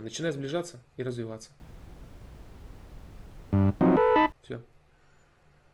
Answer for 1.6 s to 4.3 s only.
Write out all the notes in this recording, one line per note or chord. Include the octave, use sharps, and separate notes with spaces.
G2
F3 F#3 C4 D#4
A4 B4
D#4 A5 B5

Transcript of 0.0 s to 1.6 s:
Начинай сближаться и развиваться.